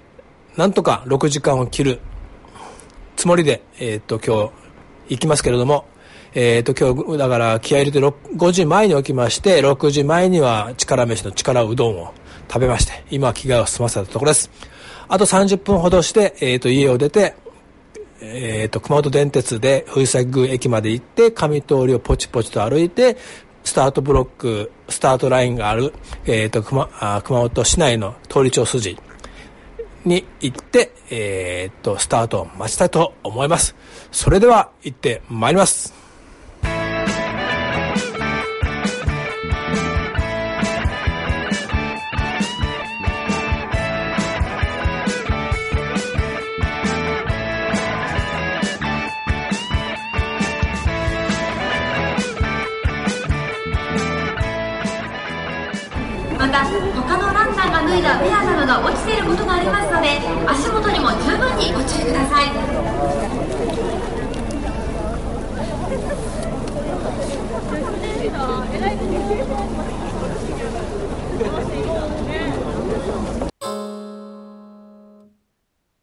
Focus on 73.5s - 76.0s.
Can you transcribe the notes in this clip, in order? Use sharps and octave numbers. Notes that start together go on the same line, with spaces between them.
G#3 F#4 A4 C5 C#5